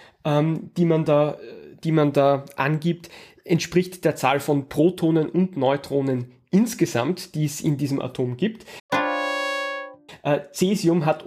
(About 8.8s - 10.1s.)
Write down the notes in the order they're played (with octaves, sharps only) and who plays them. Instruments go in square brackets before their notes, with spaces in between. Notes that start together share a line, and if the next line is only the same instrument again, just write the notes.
[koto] D4 F4 [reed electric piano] C5 G5 B5 [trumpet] C#5